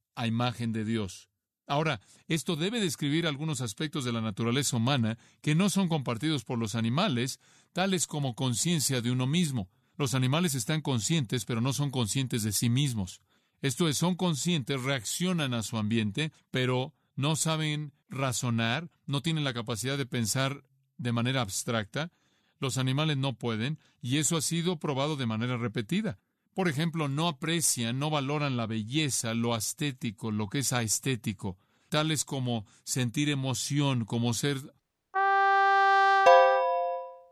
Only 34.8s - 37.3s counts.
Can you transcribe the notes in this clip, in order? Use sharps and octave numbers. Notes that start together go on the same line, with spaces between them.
G4
C5 F5 B5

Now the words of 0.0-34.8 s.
a imagen de Dios. Ahora, esto debe describir algunos aspectos de la naturaleza humana que no son compartidos por los animales, tales como conciencia de uno mismo. Los animales están conscientes, pero no son conscientes de sí mismos. Esto es, son conscientes, reaccionan a su ambiente, pero no saben razonar, no tienen la capacidad de pensar de manera abstracta, los animales no pueden, y eso ha sido probado de manera repetida. Por ejemplo, no aprecian, no valoran la belleza, lo estético, lo que es aestético, tales como sentir emoción, como ser